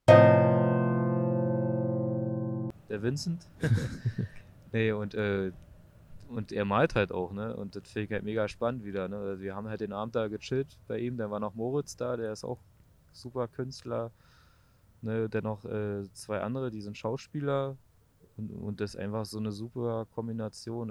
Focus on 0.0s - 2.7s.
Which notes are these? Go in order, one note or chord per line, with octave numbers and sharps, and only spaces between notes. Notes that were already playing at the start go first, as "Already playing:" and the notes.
A2 C3 F3 B3 D#5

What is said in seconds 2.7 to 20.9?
der Vincent. nee, und, äh, und er malt halt auch, ne? Und das finde ich halt mega spannend wieder, ne? Also wir haben halt den Abend da gechillt bei ihm, dann war noch Moritz da, der ist auch super Künstler. Ne? Dann noch äh, zwei andere, die sind Schauspieler. Und, und das ist einfach so eine super Kombination.